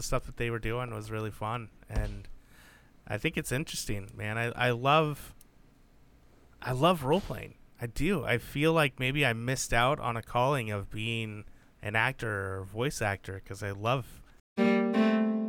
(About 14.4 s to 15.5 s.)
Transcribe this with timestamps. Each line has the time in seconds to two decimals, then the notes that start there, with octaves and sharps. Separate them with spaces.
14.58 G3 A#3
14.94 A3 C4